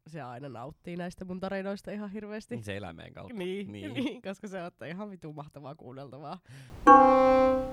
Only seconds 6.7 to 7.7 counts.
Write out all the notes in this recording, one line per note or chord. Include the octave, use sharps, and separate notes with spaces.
C4 D4 B4 C#6